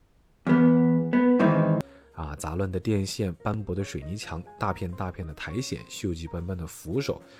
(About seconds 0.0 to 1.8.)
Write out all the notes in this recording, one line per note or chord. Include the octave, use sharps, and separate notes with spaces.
E2 B3
B3
G#2 D#3 E3 C4 D#4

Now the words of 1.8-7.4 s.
啊，杂乱的电线、斑驳的水泥墙、大片大片的苔藓、锈迹斑斑的扶手，